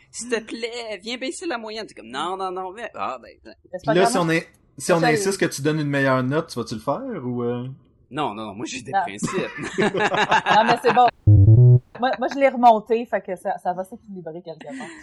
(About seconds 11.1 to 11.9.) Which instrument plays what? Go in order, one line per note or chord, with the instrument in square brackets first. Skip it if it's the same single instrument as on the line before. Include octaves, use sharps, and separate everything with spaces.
[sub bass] G#2
G2
A2
B2